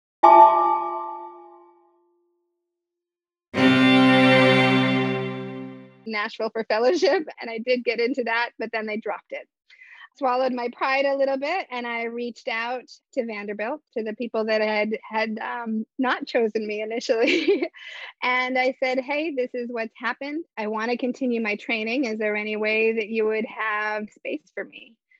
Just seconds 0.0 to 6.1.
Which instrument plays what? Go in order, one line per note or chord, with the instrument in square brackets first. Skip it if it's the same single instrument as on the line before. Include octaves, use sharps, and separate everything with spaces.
[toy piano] F4 E5 G#5 A5 C6 D6
[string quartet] C3 G3 C4 G4